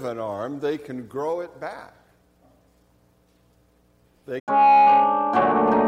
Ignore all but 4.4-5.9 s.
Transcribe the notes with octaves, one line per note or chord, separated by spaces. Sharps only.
G#3 C#4
D4 C5
A#2 D3 F#3 A3
D4 D#4